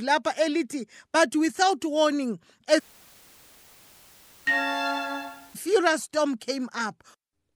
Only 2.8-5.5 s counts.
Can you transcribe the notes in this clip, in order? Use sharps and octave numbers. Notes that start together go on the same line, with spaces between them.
C#4 F5 A5 A#6